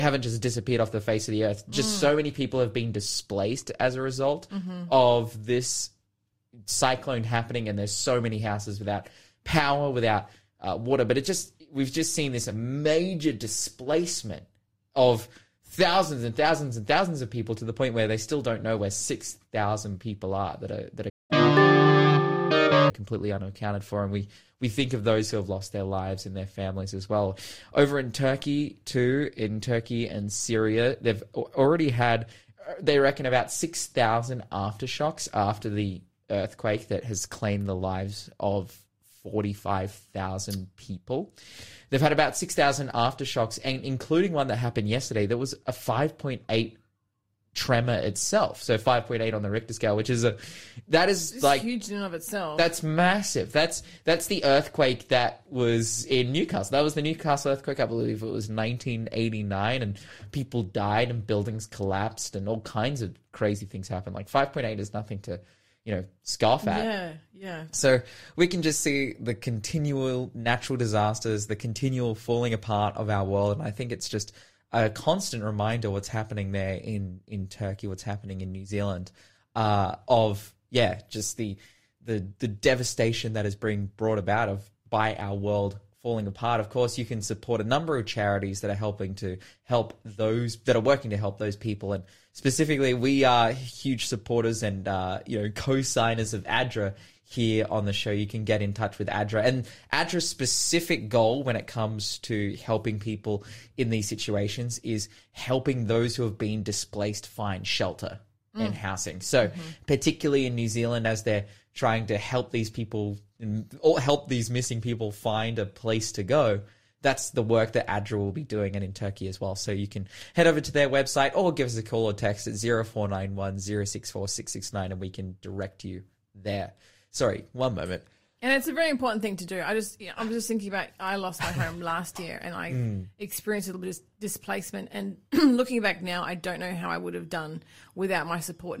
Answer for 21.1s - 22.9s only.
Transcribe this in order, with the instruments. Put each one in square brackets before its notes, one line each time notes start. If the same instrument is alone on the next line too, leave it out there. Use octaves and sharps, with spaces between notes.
[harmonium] A#2 B3 D#5 [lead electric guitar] D3
[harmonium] F3 [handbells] G4 A6
[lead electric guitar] D#4 [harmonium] A#4 D5
[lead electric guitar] D3 [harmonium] C#5 D#5 A#5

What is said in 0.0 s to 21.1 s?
haven't just disappeared off the face of the earth. Just so many people have been displaced as a result of this cyclone happening, and there's so many houses without power, without uh, water. But it just we've just seen this major displacement of thousands and thousands and thousands of people to the point where they still don't know where six thousand people are that are that are